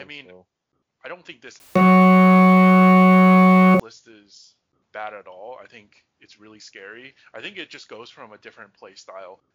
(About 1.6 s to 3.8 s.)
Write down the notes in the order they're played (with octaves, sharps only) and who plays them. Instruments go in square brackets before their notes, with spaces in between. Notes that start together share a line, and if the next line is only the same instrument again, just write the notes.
[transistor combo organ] F#3 C#5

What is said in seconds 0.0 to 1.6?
mean, so. I don't think this